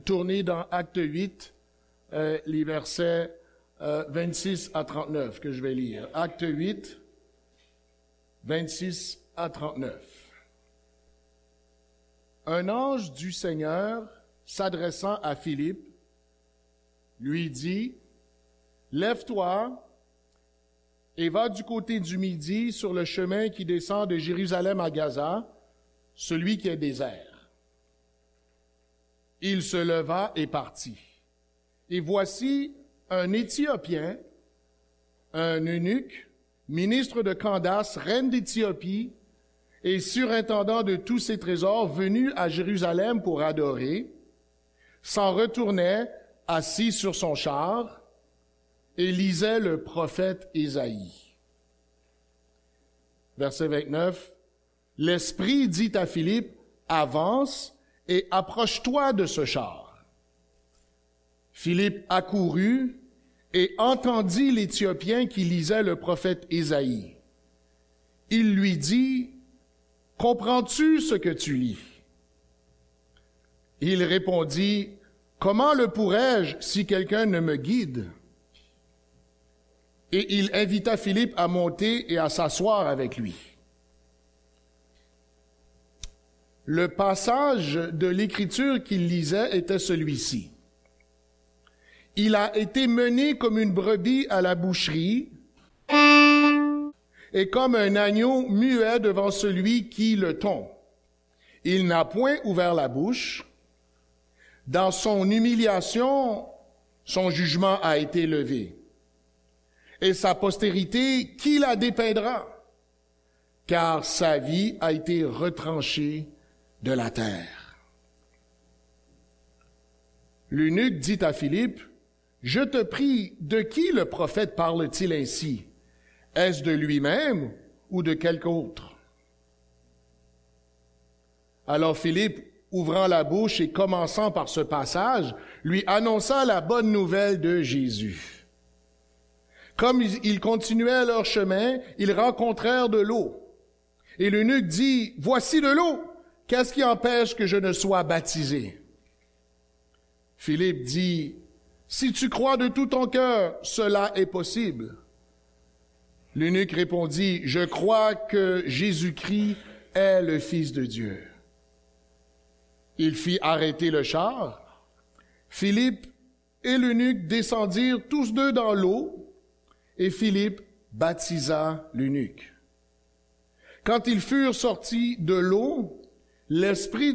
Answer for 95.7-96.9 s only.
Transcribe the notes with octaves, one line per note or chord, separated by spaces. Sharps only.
D4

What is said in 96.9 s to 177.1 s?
et comme un agneau muet devant celui qui le tond. Il n'a point ouvert la bouche. Dans son humiliation, son jugement a été levé. Et sa postérité, qui la dépeindra? Car sa vie a été retranchée de la terre. L'eunuque dit à Philippe, Je te prie, de qui le prophète parle-t-il ainsi? Est-ce de lui-même ou de quelque autre? Alors Philippe, ouvrant la bouche et commençant par ce passage, lui annonça la bonne nouvelle de Jésus. Comme ils continuaient leur chemin, ils rencontrèrent de l'eau. Et l'eunuque dit, Voici de l'eau. Qu'est-ce qui empêche que je ne sois baptisé? Philippe dit, Si tu crois de tout ton cœur, cela est possible. L'eunuque répondit, Je crois que Jésus-Christ est le Fils de Dieu. Il fit arrêter le char. Philippe et l'eunuque descendirent tous deux dans l'eau, et Philippe baptisa l'eunuque. Quand ils furent sortis de l'eau, l'Esprit